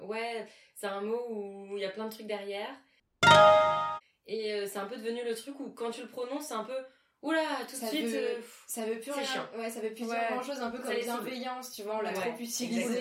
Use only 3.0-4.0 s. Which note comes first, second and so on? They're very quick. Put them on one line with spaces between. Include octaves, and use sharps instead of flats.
F5 A#5 D#5 G#5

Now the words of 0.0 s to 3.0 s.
Ouais, c'est un mot où il y a plein de trucs derrière.